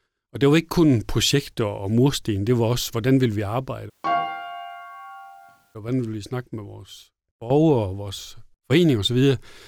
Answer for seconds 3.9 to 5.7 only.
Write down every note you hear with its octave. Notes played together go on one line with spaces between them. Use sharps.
F5 G5 C#6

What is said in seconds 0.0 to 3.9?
Og det var ikke kun projekter og mursten, det var også, hvordan vil vi arbejde,